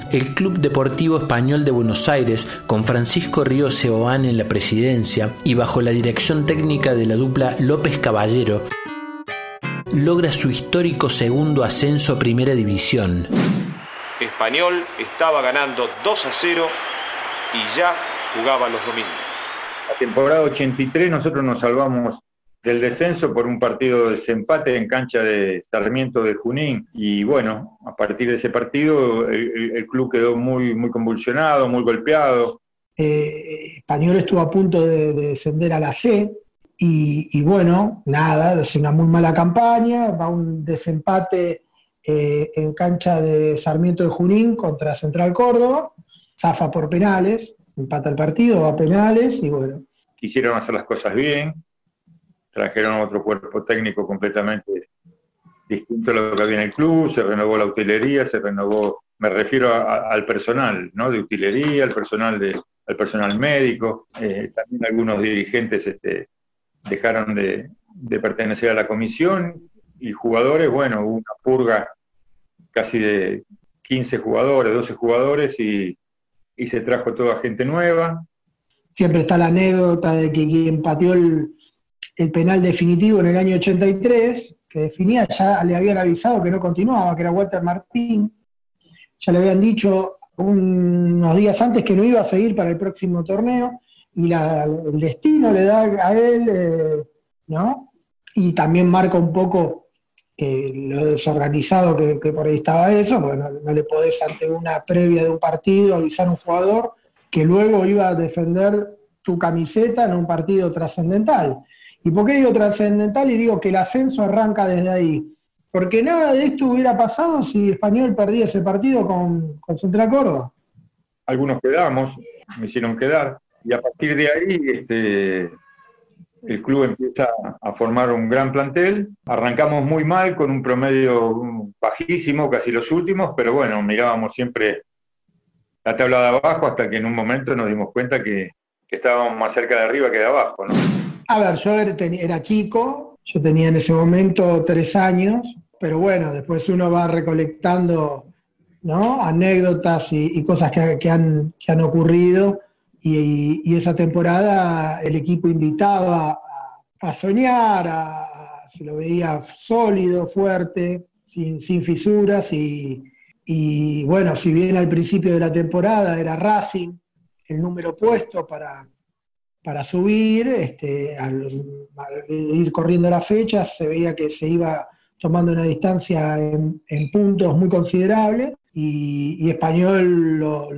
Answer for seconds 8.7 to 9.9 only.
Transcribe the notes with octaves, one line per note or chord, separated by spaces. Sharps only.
G#4 A4
D4 D#4
G#4 D5 E5 F#5 G5
C#3 F3 G#3 A#3 D#4 C5